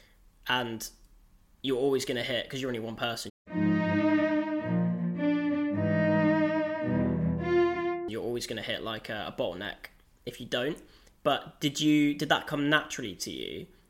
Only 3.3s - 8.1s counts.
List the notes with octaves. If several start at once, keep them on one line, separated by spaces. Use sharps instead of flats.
G#2 F3 D#4
A#2 F3
D4
G#2 E3 G3 D#4
E2 B2 G3
F4